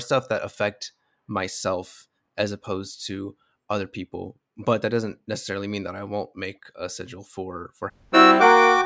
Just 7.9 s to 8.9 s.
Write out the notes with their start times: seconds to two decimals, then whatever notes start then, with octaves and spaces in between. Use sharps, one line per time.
8.13 G3 C4 E4 F#4 E6
8.40 A#3 F#4 F#5 G5 D6